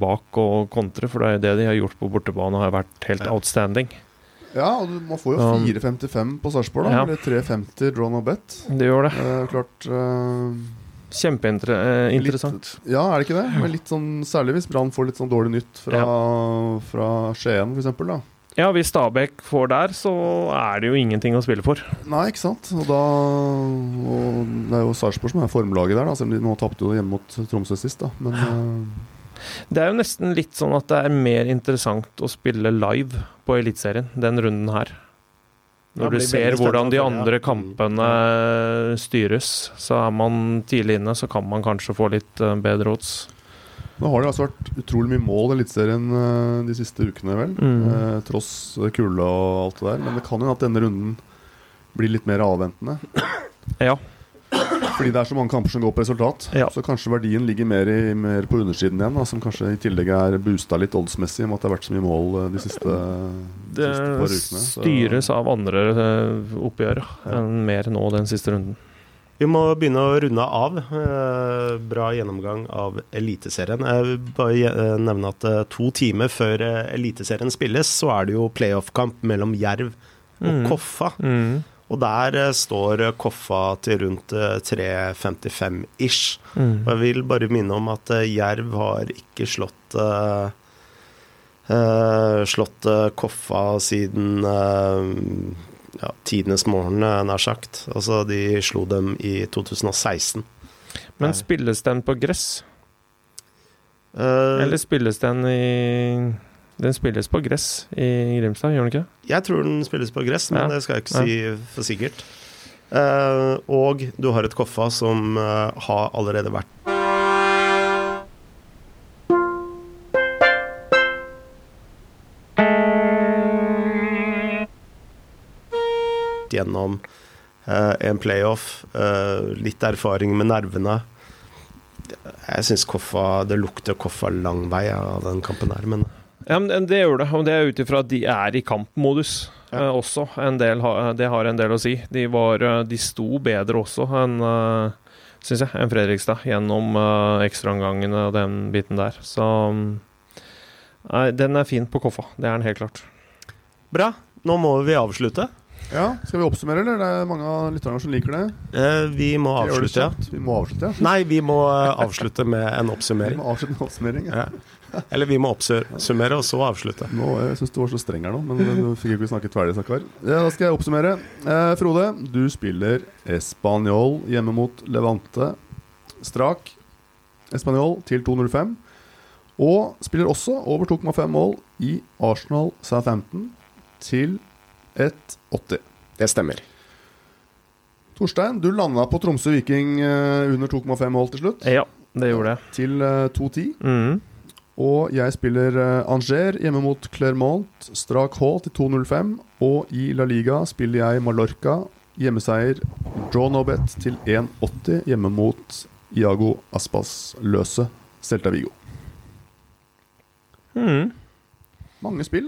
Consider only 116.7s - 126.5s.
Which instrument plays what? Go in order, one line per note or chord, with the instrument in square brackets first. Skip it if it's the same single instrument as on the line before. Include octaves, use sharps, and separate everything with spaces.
[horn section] G3 F4
[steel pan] F4
C5
C5 D5 F5
C5 E6
[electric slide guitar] G#3 A3
[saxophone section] A#4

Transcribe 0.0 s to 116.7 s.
bak og kontre, for det er jo det de har gjort på bortebane, har vært helt Ja. outstanding. Ja, og du- man får jo Um, 4,55 på Sarpsborg, da. ja. Eller 3,50 draw no bet. Det gjør det. Eh, klart eh, Kjempeinteressant. Ja, er det ikke det? Men litt sånn, Særlig hvis Brann får litt sånn dårlig nytt fra, fra Skien, f.eks. Ja, hvis Stabæk får der, så er det jo ingenting å spille for. Nei, ikke sant. Og da og Det er jo Sarpsborg som er formlaget der, da. Selv om de nå tapte jo hjemme mot Tromsø sist, da. Men eh, Det er jo nesten litt sånn at det er mer interessant å spille live på Eliteserien den runden her. Når du ser hvordan de andre kampene styres, så er man tidlig inne, så kan man kanskje få litt eh, bedre odds. Nå har det altså vært utrolig mye mål i Eliteserien eh, de siste ukene, vel. Mm. Eh, tross kulde og alt det der. Men det kan jo at denne runden blir litt mer avventende. Ja. Fordi det er så mange kamper som går på resultat. Ja. Så kanskje verdien ligger mer, i, mer på undersiden igjen, da, som kanskje i tillegg er boosta litt oddsmessig, om at det har vært så mye mål eh, de siste, de siste par ukene. Det styres av andre eh, oppgjør ja, enn mer nå den siste runden. Vi må begynne å runde av. Eh, bra gjennomgang av Eliteserien. Jeg vil bare eh, nevne at eh, to timer før Eliteserien spilles, så er det jo playoff-kamp mellom Jerv og Mm. Koffa. Mm. Og der står Koffa til rundt eh, 3.55-ish. Mm. Og jeg vil bare minne om at Jerv har ikke slått uh, uh, Slått Koffa siden eh, ja, tidenes morgen, eh, nær sagt. Altså, de slo dem i 2016. Men spilles den på gress, Uh, eller spilles den i Den spilles på gress i Grimstad, gjør den ikke? jeg tror den spilles på gress, men Ja. det skal jeg ikke si for sikkert. Uh, og du har et Koffa som uh, har allerede vært